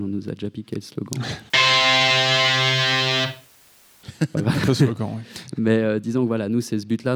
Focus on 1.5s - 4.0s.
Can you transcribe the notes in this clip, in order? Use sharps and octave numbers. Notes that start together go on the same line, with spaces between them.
C3 C5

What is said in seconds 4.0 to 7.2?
Voilà. Le slogan. Mais euh, disons que voilà, nous, c'est ce but-là.